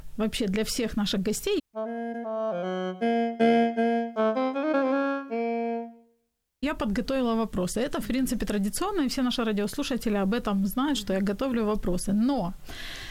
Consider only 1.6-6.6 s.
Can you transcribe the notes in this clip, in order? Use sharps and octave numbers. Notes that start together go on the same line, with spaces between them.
A3
A#3
A#3
A3
F3
F#3
A#3
A#3
A#3
A3
C4
C#4
D#4
C#4
C4
C#4
A#3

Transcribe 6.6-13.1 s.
я подготовила вопросы. Это, в принципе, традиционно, и все наши радиослушатели об этом знают, что я готовлю вопросы. Но